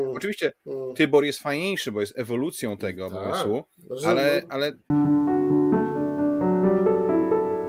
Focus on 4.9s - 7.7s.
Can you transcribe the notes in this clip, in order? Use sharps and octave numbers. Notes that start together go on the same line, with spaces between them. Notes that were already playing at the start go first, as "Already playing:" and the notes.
Already playing: D3
D3
F#4
D3
A3
D4
D4
F#3
G3
A4
E4
A4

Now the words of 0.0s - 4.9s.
Mm, Oczywiście mm. Tybor jest fajniejszy, bo jest ewolucją tego Tak. pomysłu, Że- ale, ale